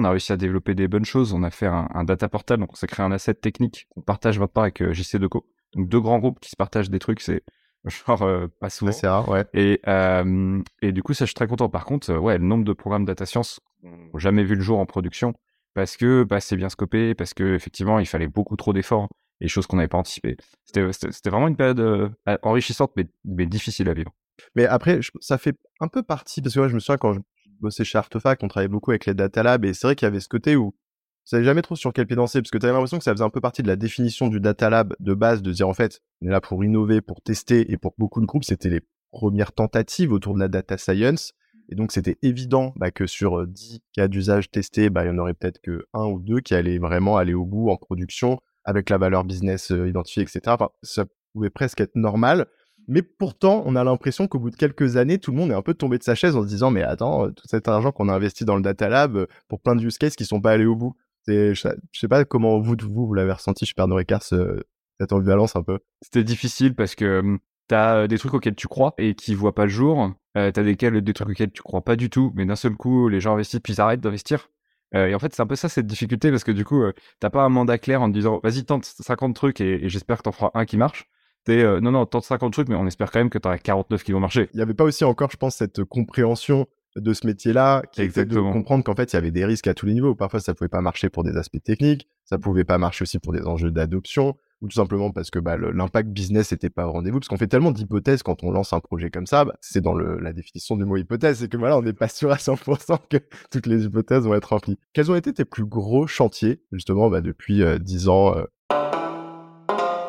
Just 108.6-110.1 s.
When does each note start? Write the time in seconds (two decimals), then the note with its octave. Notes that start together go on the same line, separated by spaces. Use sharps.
108.70 D3
108.93 E3
109.69 G#3
109.78 F3